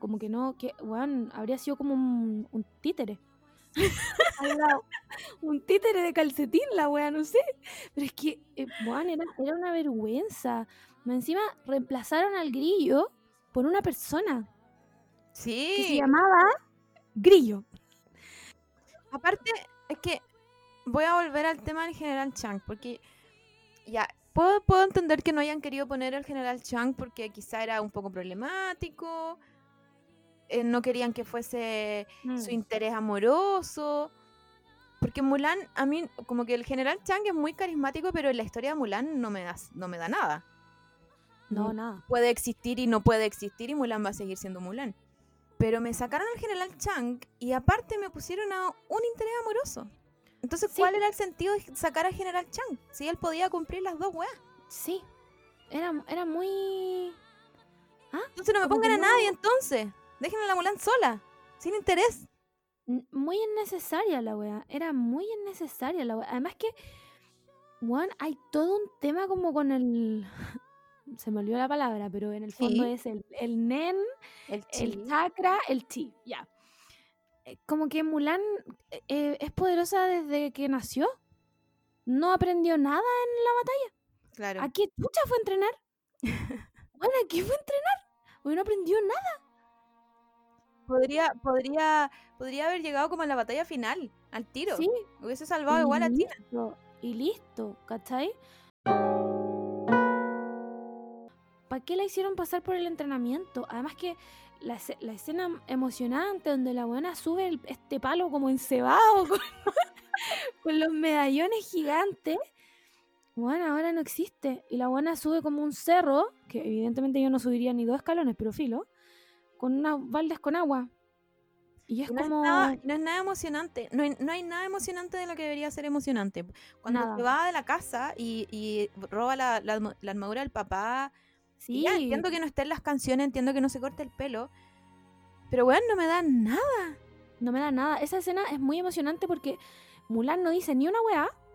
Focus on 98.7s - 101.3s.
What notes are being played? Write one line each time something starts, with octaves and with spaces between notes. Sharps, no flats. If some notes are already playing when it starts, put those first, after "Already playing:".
G#2 F#3 G4 C#5 G5
G#5 D#6
A#3 B4